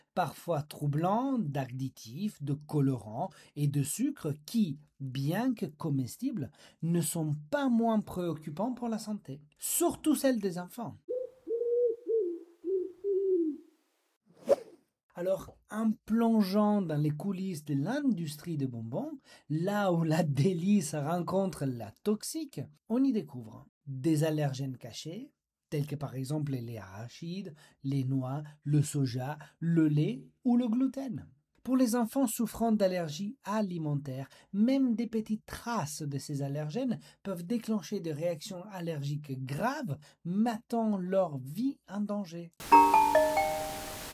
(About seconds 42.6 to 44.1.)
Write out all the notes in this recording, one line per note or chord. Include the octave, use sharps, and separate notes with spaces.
D4 G4 A#4 A#5
A5
D#5
G5